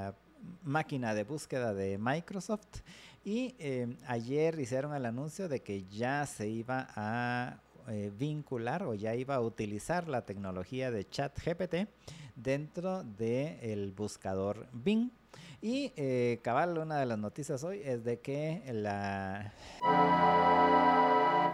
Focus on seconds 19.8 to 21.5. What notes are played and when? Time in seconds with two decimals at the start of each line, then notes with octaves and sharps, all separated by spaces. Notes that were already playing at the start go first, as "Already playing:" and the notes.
19.82 F2 D3 F3 G#3 C4 B5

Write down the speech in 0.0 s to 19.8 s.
máquina de búsqueda de Microsoft y eh, ayer hicieron el anuncio de que ya se iba a eh, vincular o ya iba a utilizar la tecnología de chat GPT dentro del buscador Bing. Y eh, cabal, una de las noticias hoy es de que la,